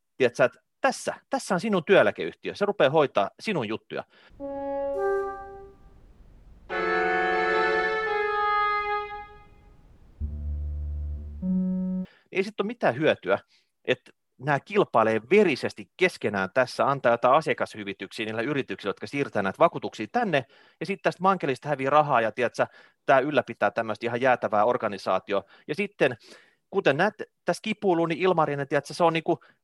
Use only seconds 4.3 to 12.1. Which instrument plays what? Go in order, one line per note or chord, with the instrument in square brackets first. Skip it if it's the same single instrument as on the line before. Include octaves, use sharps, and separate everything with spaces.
[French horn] C#4
[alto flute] G4
[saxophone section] F3 F#3 [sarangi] A4
[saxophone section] G#4
[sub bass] D2
F#3